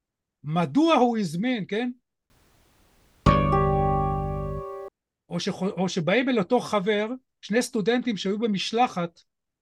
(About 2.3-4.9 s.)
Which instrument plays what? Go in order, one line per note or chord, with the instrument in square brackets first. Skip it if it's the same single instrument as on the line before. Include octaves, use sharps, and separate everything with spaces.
[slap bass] G1 E2 G2 [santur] C#5 D5
[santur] G4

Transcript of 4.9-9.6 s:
או, שח... או שבאים אל אותו חבר, שני סטודנטים שהיו במשלחת